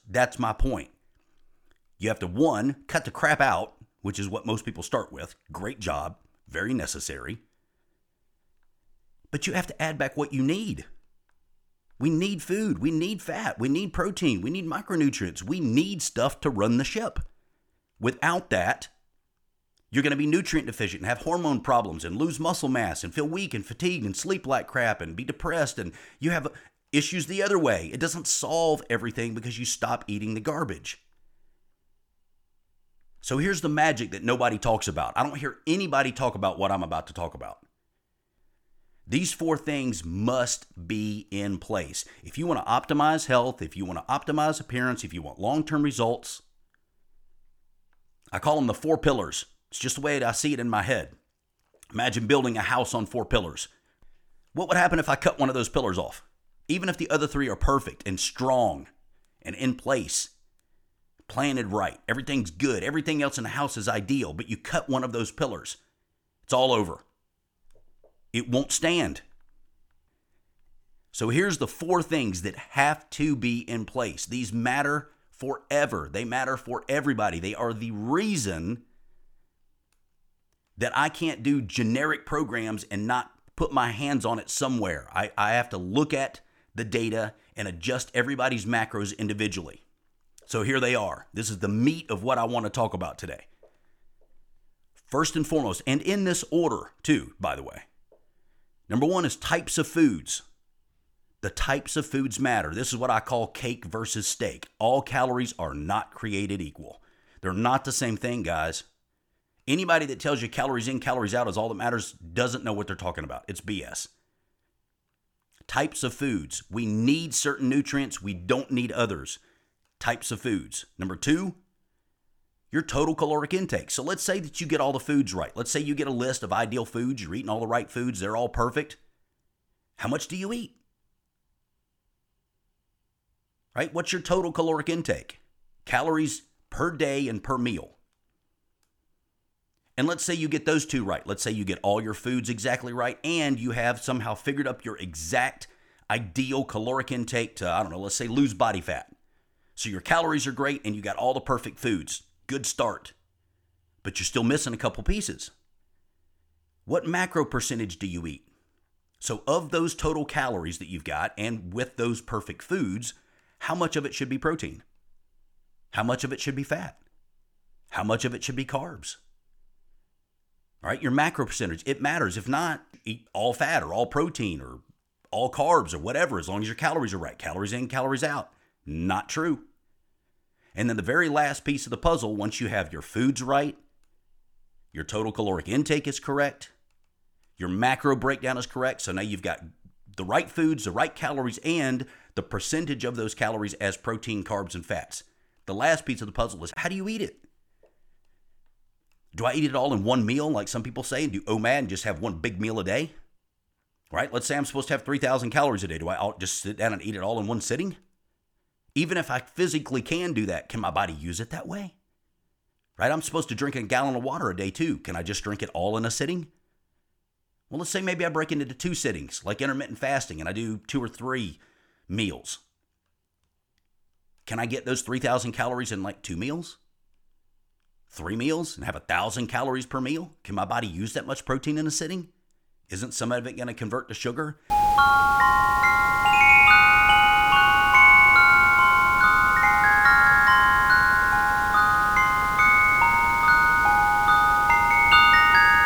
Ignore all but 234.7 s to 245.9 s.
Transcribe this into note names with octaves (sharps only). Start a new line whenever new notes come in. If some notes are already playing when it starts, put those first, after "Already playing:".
Already playing: G#5
C#6 F6
C6 A#6
F6 C7
G#5 F7
D#7
C#7
D#7
D#6 F#6 F7
G#5 F#7
C#6 F#6 F7
C6 C#7
F6
C6
D#6 F#6
A#6
G#5 C7
G#6
C#6 F6 A#6
G#6
C6 A#6
F#6
G#5
D#6 F#6
C6 C7
D#6 F#6 C#7
A#5
D#6 F#6
G#5
D#6 F#6
A#5 C7
C#7
D#6 F#6 F7
A#6
A#5 G#6